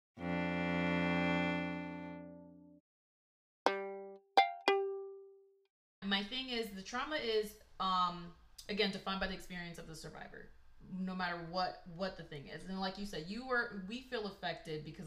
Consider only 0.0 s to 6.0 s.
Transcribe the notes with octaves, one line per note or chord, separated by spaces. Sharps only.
F2 D4
G3
F5 G5
G4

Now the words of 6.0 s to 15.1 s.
my thing is the trauma is um again defined by the experience of the survivor no matter what what the thing is and like you said you were we feel affected because